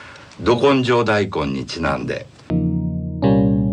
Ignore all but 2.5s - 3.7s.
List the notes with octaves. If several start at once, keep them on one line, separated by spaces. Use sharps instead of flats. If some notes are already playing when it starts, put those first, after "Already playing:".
Already playing: E2 C#3 F3 A#3 D#4
C2 A#2 G3 A#3 C#4